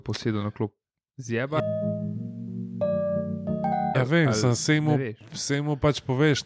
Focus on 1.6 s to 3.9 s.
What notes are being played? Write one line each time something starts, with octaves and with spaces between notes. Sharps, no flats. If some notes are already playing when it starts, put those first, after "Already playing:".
Already playing: A2 E3 G#3 D#5
A2 E3 G#3
A#2 F#3 A#3
A#2 F#3 A#3
G2 D#3 F#3 A3 D5
G2 D#3 F#3 A3
D#2 D#3 F#3 A3 D#5
G5
F#5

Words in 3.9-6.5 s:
Ja, vem, sem se mu, ne veš. se mu pač poveš.